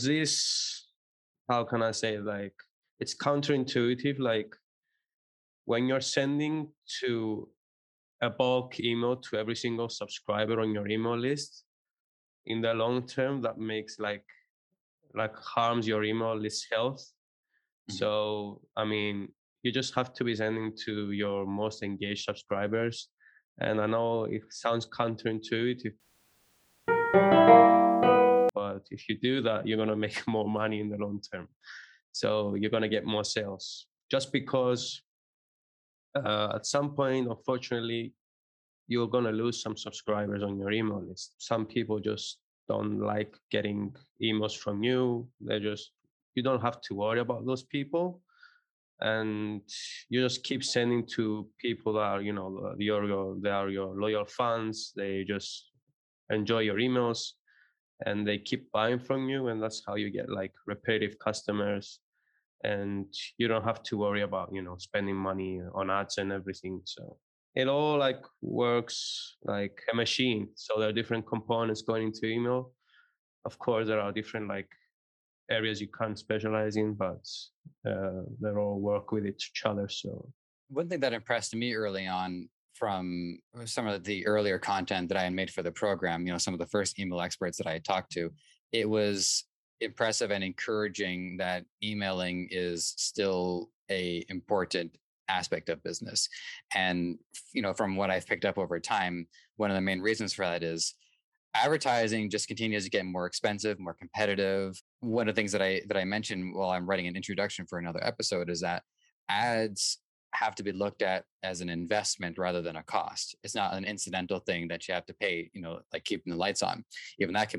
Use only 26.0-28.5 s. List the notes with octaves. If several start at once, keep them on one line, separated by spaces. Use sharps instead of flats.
A#4
G3
E4
A#3
B3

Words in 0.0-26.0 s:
this how can i say like it's counterintuitive. Like when you're sending to a bulk email to every single subscriber on your email list. In the long term that makes like like harms your email list health. Mm-hmm. so i mean you just have to be sending to your most engaged subscribers. And i know it sounds counterintuitive